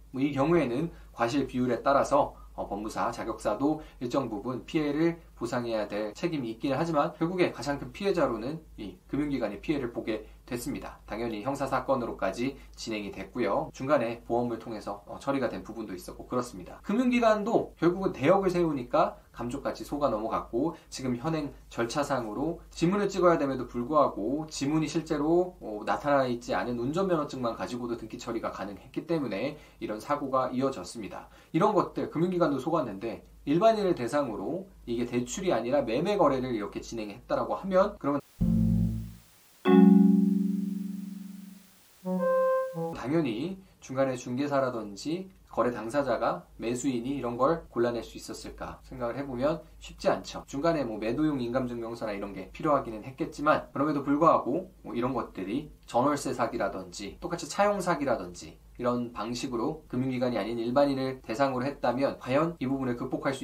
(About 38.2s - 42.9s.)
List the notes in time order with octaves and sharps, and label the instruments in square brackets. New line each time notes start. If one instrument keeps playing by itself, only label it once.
[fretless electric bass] A1 F3 A3
[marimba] F#3 G#3 C#4 F#4
[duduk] F#3
C5
E3